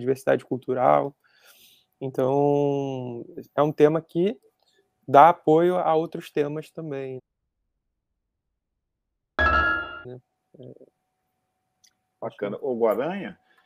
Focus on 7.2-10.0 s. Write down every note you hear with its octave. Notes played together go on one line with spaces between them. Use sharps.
G#6
E6
F6